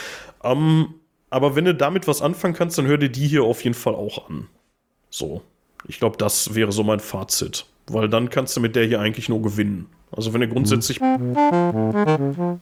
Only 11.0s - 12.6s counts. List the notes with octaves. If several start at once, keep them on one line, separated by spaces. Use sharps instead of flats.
C4
B2
D4
F3
A2
G#3
D#3
C#3
F3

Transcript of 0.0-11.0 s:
Ähm, aber wenn du damit was anfangen kannst, dann hör dir die hier auf jeden Fall auch an. So. Ich glaube, das wäre so mein Fazit. Weil dann kannst du mit der hier eigentlich nur gewinnen. Also wenn du grundsätzlich